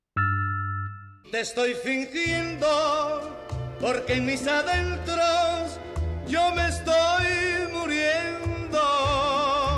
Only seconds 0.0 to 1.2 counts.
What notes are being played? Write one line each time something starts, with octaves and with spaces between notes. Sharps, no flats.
G2 E6 F6 A6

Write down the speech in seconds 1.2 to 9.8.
te estoy fingiendo, porque en mis adentros yo me estoy muriendo.